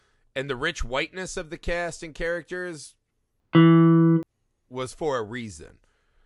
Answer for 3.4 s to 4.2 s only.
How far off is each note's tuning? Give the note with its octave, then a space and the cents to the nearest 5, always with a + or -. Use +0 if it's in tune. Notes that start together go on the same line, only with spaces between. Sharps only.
E3 +0